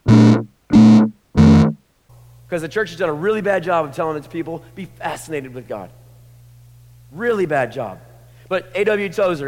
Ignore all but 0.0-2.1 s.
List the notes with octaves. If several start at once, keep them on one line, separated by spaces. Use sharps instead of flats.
A#2 A3 D4
A#2 A3 D4
F2 D#3 A3